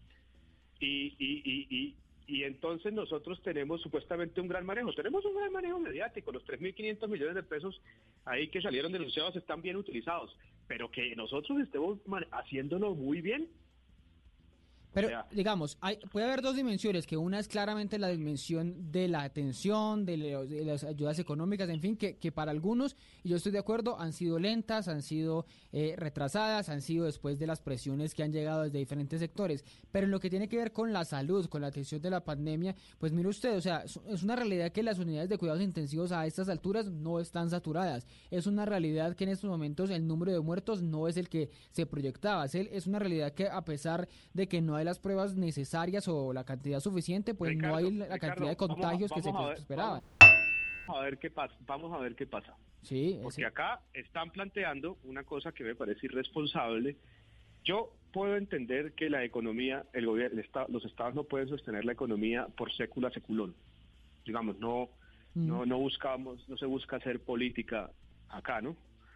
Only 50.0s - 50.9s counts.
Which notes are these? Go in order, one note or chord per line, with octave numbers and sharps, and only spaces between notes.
E7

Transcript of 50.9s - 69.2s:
Vamos a ver qué pasa. Vamos a ver qué pasa. Sí, porque acá están planteando una cosa que me parece irresponsable. Yo puedo entender que la economía, el gobierno, los estados no pueden sostener la economía por sécula seculón. Digamos, no, mm. no, no buscamos, no se busca hacer política acá, ¿no?